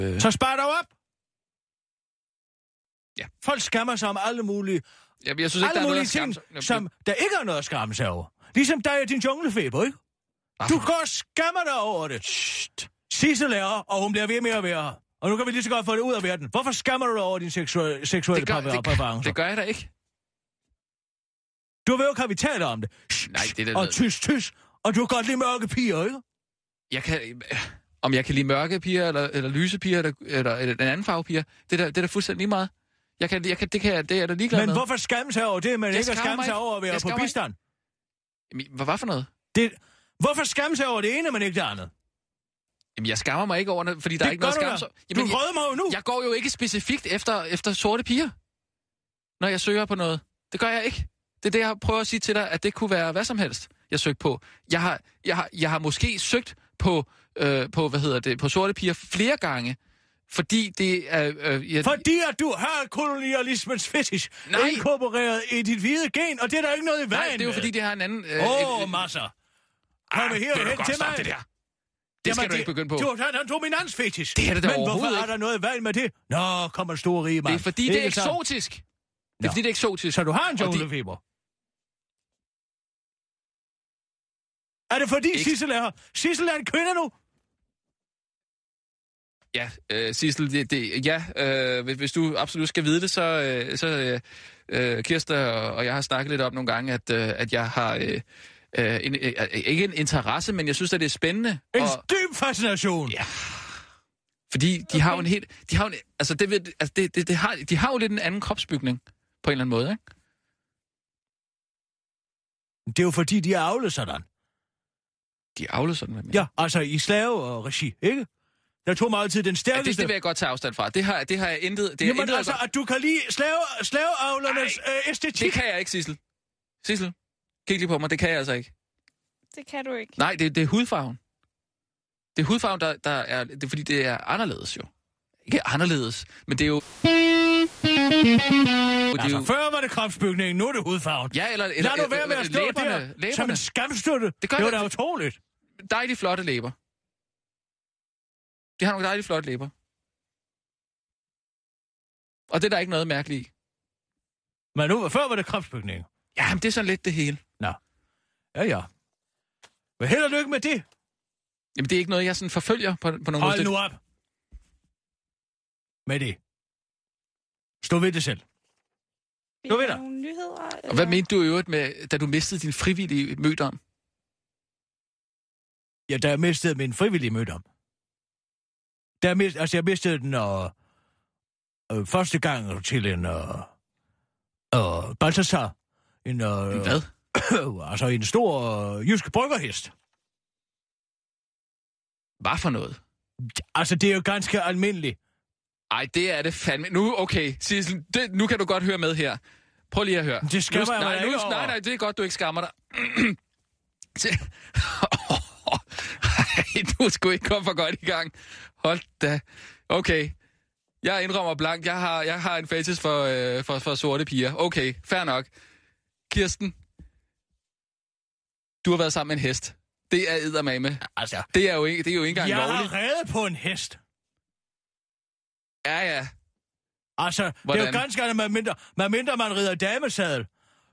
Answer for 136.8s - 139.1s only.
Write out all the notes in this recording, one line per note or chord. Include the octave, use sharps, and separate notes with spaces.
E4
D#4
C#4
D#4
A#3
C#4
C#4
B3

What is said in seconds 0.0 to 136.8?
Øh... Så spar dig op. Ja. Folk skammer sig om alle mulige Jamen, jeg synes ikke, alle der er noget mulige skamme ting, som der ikke er noget at skamme sig over. Ligesom dig og din junglefeber, ikke? Ah, Du går og skammer dig over det. Shht. Sisse lærer, og hun bliver ved med at være her. Og nu kan vi lige så godt få det ud af verden. Hvorfor skammer du dig over din seksuelle, seksuelle det, gør, præfer- det, præferencer? det gør jeg da ikke. Du ved jo ikke, at vi taler om det. Nej, det er Og tys, tys. Og du kan godt lide mørke piger, ikke? Jeg kan... Om jeg kan lide mørke piger, eller, eller lyse piger, eller, eller, eller en anden farve piger, det er da, det er da fuldstændig lige meget. Jeg kan, jeg kan, det, kan jeg, det er jeg da ligeglad Men med. hvorfor skamme sig over det, men Jeg ikke at skamme mig sig over at være på bistand? Jamen, hvad, hvad for noget? Det, hvorfor skamme sig over det ene, men ikke det andet? Jamen, jeg skammer mig ikke over det, fordi der det er ikke noget skamme da. sig. Du Jamen, jeg, rødmer jo nu. jeg går jo ikke specifikt efter, efter sorte piger, når jeg søger på noget. Det gør jeg ikke. Det er det, jeg prøver at sige til dig, at det kunne være hvad som helst, jeg søgte på. Jeg har, jeg har, jeg har måske søgt på, øh, på, hvad hedder det, på sorte piger flere gange, fordi det er... Øh, jeg, Fordi at du har kolonialismens fetish Nej. inkorporeret i dit hvide gen, og det er der ikke noget i vejen nej, det er jo med. fordi, det har en anden... Øh, Åh, et- oh, masser. Kom Ah, her vil du hen til mig. Det, der. det skal Jamen, du ikke begynde på. Du har en dominansfetish. Det er det da Men hvorfor er ikke. der noget i vejen med det? Nå, kommer stor rige mand. Det er fordi, det er Ikke sant? eksotisk. Det er fordi, det er eksotisk. Så du har en Og junglefeber? Er det fordi Ikke- Sissel er her? Sissel er en kvinde nu? Ja, øh, Sissel, det, det, ja, øh, hvis, hvis du absolut skal vide det, så, øh, så øh, øh, Kirsta og, og jeg har snakket lidt om nogle gange, at, øh, at jeg har øh, øh, en, øh, ikke en interesse, men jeg synes, at det er spændende. En Og, dyb fascination. Ja. fordi de har jo en helt... De har jo en, altså, det, ved- altså det, det, det har, de har jo lidt en anden kropsbygning, på en eller anden måde, ikke? Det er jo fordi, de er avlet sådan. De er avlet sådan med mig. Ja, altså i slave og regi, ikke? Der tog mig altid den Ja, det, stærkeste. det vil jeg godt tage afstand fra. Det har, det har jeg intet... Det, Jamen intet altså, at du kan lide slave, slaveavlernes øh, æstetik. det kan jeg ikke, Sissel. Sissel, kig lige på mig. Det kan jeg altså ikke. Det kan du ikke. Nej, det, det er hudfarven. Det er hudfarven, der, der er... Det er fordi, det er anderledes jo. Ikke anderledes, men det er jo...